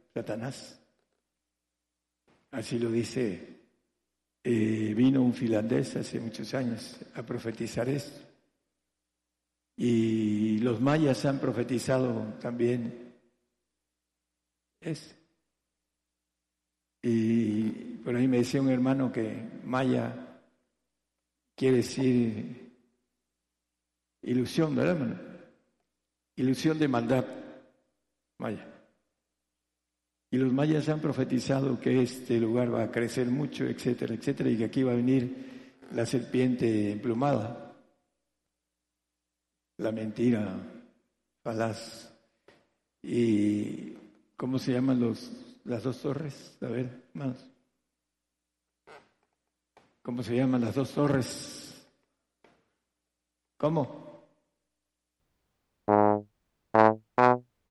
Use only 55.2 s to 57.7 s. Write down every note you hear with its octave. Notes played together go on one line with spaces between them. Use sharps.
G#2
A2
B2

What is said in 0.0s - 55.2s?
Satanás. Así lo dice, eh, vino un finlandés hace muchos años a profetizar esto. Y los mayas han profetizado también eso. Y por ahí me decía un hermano que maya quiere decir ilusión, ¿verdad, hermano? Ilusión de maldad, maya. Y los mayas han profetizado que este lugar va a crecer mucho, etcétera, etcétera, y que aquí va a venir la serpiente emplumada. La mentira falaz. ¿Y cómo se llaman los, las dos torres? A ver, hermanos. ¿Cómo se llaman las dos torres? ¿Cómo?